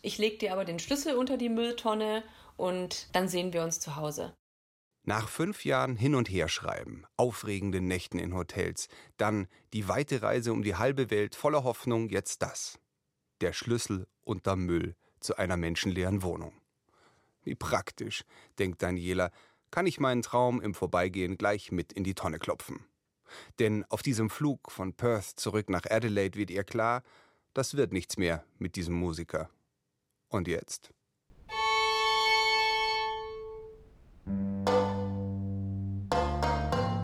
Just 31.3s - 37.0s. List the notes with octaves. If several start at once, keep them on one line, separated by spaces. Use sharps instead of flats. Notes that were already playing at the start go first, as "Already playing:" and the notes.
A4 C#6
G2 G3
B3 D4
D2 F3
A#3 D#4
G#2 F3 A#3 C4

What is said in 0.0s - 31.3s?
ich leg dir aber den Schlüssel unter die Mülltonne und dann sehen wir uns zu Hause. Nach fünf Jahren hin und her schreiben, aufregenden Nächten in Hotels, dann die weite Reise um die halbe Welt voller Hoffnung, jetzt das. der Schlüssel unter Müll zu einer menschenleeren Wohnung. Wie praktisch, denkt Daniela, kann ich meinen Traum im Vorbeigehen gleich mit in die Tonne klopfen. Denn auf diesem Flug von Perth zurück nach Adelaide wird ihr klar, das wird nichts mehr mit diesem Musiker. Und jetzt?